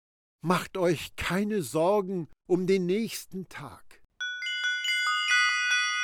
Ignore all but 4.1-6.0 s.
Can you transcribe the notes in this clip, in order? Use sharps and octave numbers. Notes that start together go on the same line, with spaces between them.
F#6
C7 F#7
F#6
C7 F#7
D#6
F#6 B6 D#7
D#6
F#6 B6 D#7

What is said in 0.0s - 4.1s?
Macht euch keine Sorgen um den nächsten Tag.